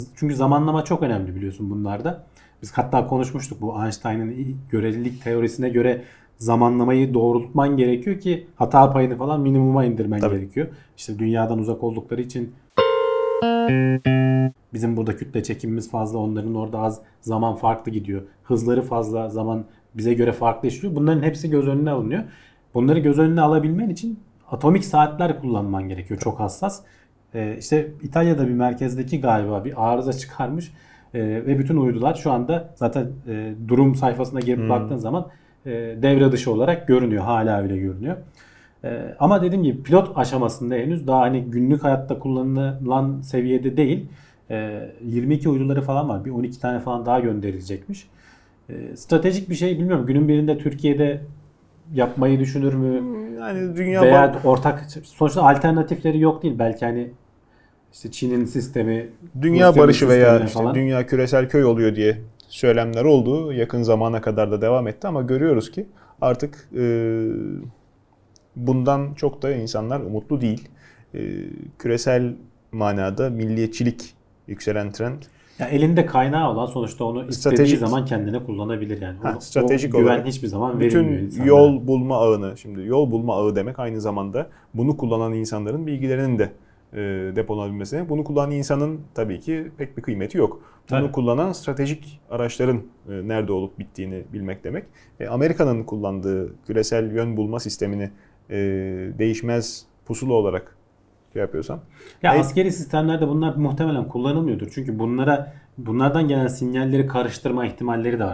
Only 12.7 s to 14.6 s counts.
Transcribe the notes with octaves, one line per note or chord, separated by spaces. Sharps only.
A4 A#4 C5
A#3
C3
C3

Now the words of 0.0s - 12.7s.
çünkü zamanlama çok önemli biliyorsun bunlarda. Biz hatta konuşmuştuk bu Einstein'ın görelilik teorisine göre zamanlamayı doğrultman gerekiyor ki hata payını falan minimuma indirmen Tabii. gerekiyor. İşte dünyadan uzak oldukları için